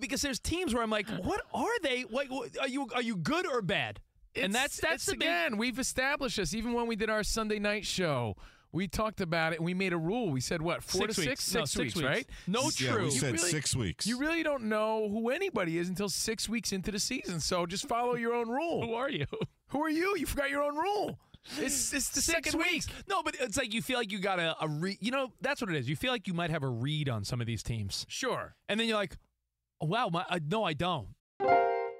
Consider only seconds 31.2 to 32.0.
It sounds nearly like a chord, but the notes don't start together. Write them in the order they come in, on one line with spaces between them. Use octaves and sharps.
G4 C5 F5 A#4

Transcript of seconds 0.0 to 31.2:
Because there's teams where I'm like, what are they? Like, what- are you are you good or bad? and that's that's it's the big, again. We've established this. Even when we did our Sunday night show, we talked about it and we made a rule. We said what four Six to weeks. six, No, six six weeks, weeks. right? No, Yeah, true. we said really- six weeks. You really don't know who anybody is until six weeks into the season. So just follow your own rule. Who are you? Who are you? You forgot your own rule. It's it's the Six second weeks. week. No, but it's like you feel like you got a, a read. You know, that's what it is. You feel like you might have a read on some of these teams. Sure. And then you're like, oh, wow, my, I, no, I don't.